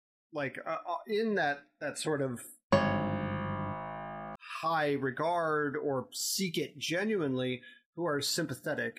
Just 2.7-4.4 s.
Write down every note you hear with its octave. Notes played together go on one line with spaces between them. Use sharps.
G#1 G2 D3 F3 C#5